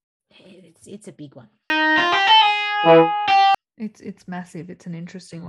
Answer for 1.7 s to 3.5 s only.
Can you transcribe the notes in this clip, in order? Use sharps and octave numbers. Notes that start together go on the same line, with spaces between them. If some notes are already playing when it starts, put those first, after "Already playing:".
Already playing: D#4
F4
G4
A4
G#4
E3
G4